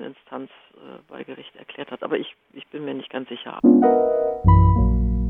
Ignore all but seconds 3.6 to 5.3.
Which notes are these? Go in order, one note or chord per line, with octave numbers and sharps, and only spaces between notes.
G#3 B3 C#4 D4 F4
A#4 B4 D#5 E5 F#5
A#1 F#2 E3 B5
A#1 F#3 A#3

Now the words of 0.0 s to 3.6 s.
Instanz äh, bei Gericht erklärt hat. Aber ich, ich bin mir nicht ganz sicher.